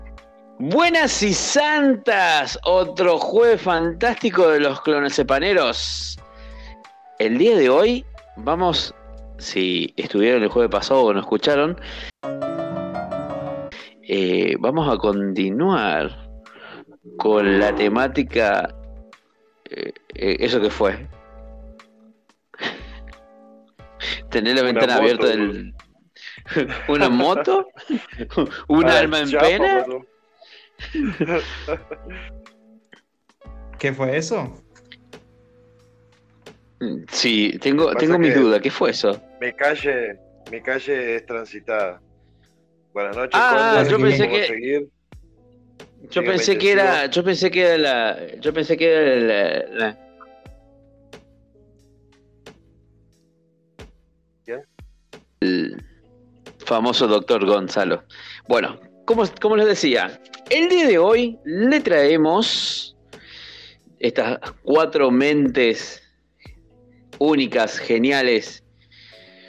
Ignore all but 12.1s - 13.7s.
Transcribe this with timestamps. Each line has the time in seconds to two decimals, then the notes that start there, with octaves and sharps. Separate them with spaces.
12.23 C#3 C#5 D#5
12.42 D5 E5
12.47 E3
12.58 D5 E5
12.71 F#2
12.76 D5 E5
12.94 D2 D#5 F5
13.11 D5 E5
13.17 D3
13.30 C#5 D#5
13.41 D3
13.46 C#5 D#5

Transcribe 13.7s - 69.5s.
eh, vamos a continuar con la temática. eh, eh, ¿Eso que fue? Tener la Una ventana moto, abierta del. ¿Una moto? ¿Un Ah, alma en chapa, pena? ¿Qué fue eso? Sí, tengo, tengo mis que- dudas. ¿Qué fue eso? Mi calle, mi calle es transitada. Buenas noches, Ah, yo ¿Cómo pensé que- seguir? Yo pensé que era, yo pensé que era la, yo pensé que era la, el famoso doctor Gonzalo. Bueno, como, como les decía, el día de hoy le traemos estas cuatro mentes únicas, geniales,